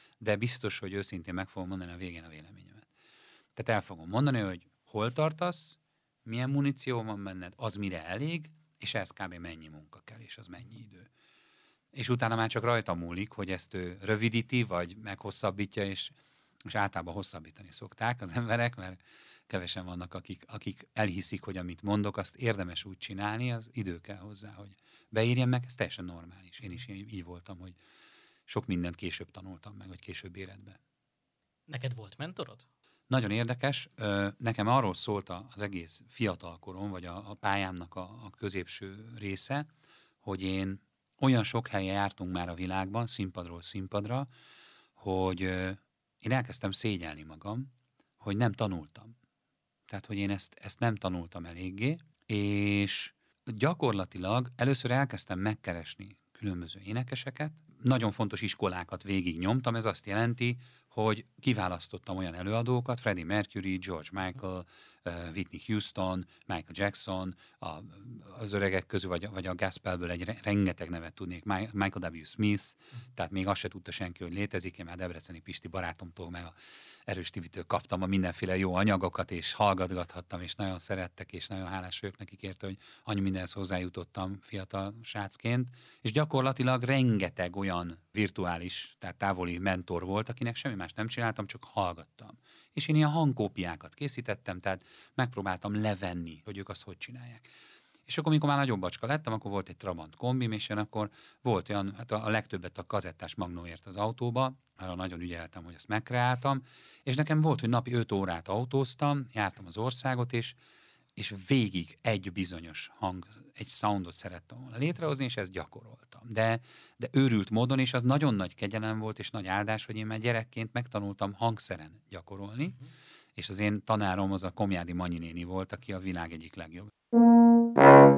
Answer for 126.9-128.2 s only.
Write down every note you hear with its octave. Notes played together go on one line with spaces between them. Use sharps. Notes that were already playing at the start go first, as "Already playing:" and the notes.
A#3
C#2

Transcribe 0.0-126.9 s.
de biztos, hogy őszintén meg fogom mondani a végén a véleményemet. Tehát el fogom mondani, hogy hol tartasz, milyen muníció van benned, az mire elég, és ez kb. mennyi munka kell, és az mennyi idő. És utána már csak rajta múlik, hogy ezt ő rövidíti, vagy meghosszabbítja, és, és általában hosszabbítani szokták az emberek, mert kevesen vannak, akik, akik elhiszik, hogy amit mondok, azt érdemes úgy csinálni, az idő kell hozzá, hogy beírjem meg, ez teljesen normális. Én is így, voltam, hogy sok mindent később tanultam meg, vagy később éredbe. Neked volt mentorod? Nagyon érdekes. Nekem arról szólt az egész fiatalkorom, vagy a, a pályámnak a, középső része, hogy én olyan sok helyen jártunk már a világban, színpadról színpadra, hogy én elkezdtem szégyelni magam, hogy nem tanultam. Tehát, hogy én ezt, ezt nem tanultam eléggé, és gyakorlatilag először elkezdtem megkeresni különböző énekeseket. Nagyon fontos iskolákat végig nyomtam, ez azt jelenti, hogy kiválasztottam olyan előadókat, Freddie Mercury, George Michael, Whitney Houston, Michael Jackson, a, az öregek közül, vagy, vagy a Gaspelből egy re- rengeteg nevet tudnék, Mi- Michael W. Smith, tehát még azt se tudta senki, hogy létezik, én már Debreceni Pisti barátomtól, meg a Erős Tivitől kaptam a mindenféle jó anyagokat, és hallgatgathattam, és nagyon szerettek, és nagyon hálás vagyok nekik érte, hogy annyi mindenhez hozzájutottam fiatal srácként, és gyakorlatilag rengeteg olyan virtuális, tehát távoli mentor volt, akinek semmi más nem csináltam, csak hallgattam. És én ilyen hangkópiákat készítettem, tehát megpróbáltam levenni, hogy ők azt hogy csinálják. És akkor, amikor már nagyobb bacska lettem, akkor volt egy Trabant kombim, és én akkor volt olyan, hát a, legtöbbet a kazettás magnóért az autóba, arra nagyon ügyeltem, hogy ezt megkreáltam, és nekem volt, hogy napi 5 órát autóztam, jártam az országot, és, és végig egy bizonyos hang, egy soundot szerettem volna létrehozni, és ezt gyakoroltam. De, de őrült módon, és az nagyon nagy kegyelem volt, és nagy áldás, hogy én már gyerekként megtanultam hangszeren gyakorolni, uh-huh. És az én tanárom az a Komjádi Manyi néni volt, aki a világ egyik legjobb,